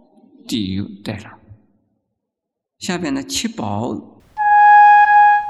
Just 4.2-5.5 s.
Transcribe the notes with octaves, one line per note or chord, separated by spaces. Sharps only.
G#5
G#5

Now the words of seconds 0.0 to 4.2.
地狱？对了，下边的七宝